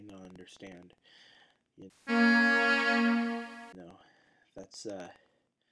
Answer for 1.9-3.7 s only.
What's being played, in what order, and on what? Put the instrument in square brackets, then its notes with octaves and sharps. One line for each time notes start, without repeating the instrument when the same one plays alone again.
[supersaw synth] A#3 [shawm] C#4